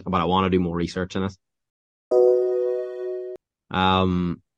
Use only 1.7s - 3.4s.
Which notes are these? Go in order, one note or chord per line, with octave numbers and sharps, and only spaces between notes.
F#4 B4 D#5